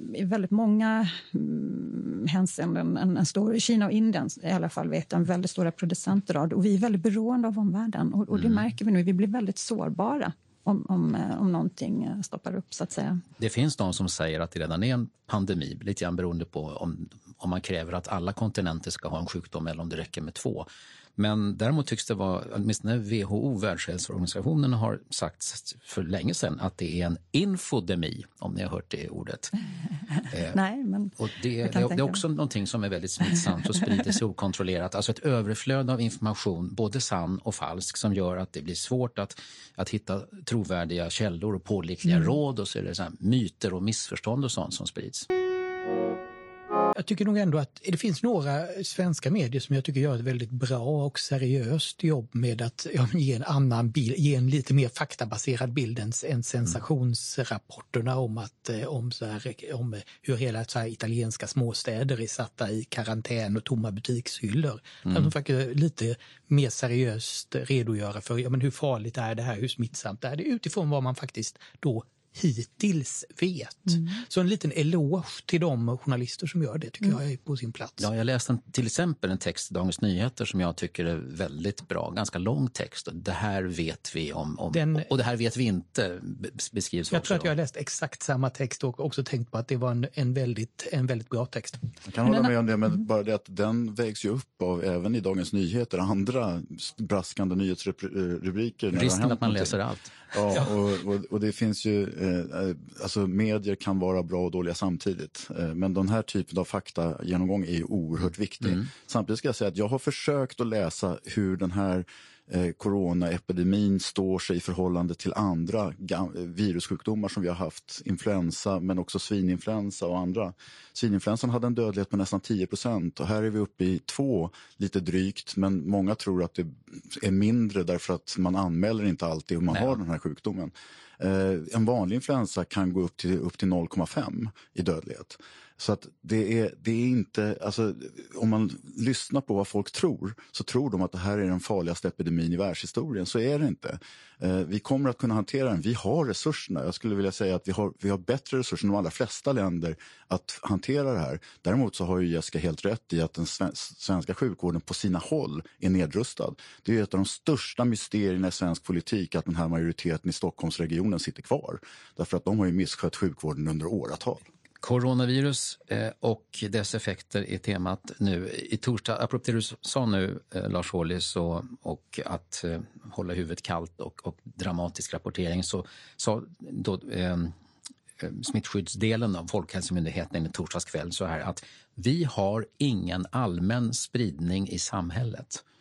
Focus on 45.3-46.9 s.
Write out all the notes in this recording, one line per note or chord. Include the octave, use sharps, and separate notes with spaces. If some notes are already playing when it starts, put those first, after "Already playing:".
Already playing: F#4
A2 F#3 A#3
F3 G#3 C#4 F4 G#4